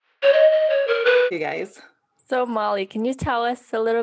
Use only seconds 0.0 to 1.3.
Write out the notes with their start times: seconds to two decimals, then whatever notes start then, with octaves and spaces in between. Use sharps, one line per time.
0.23 C#5
0.33 D#5
0.52 D#5
0.70 C#5
0.88 A#4
1.05 B4